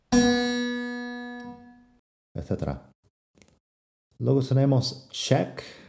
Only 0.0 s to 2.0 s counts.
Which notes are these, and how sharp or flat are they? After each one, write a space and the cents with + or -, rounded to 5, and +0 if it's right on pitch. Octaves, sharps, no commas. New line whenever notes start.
B3 -25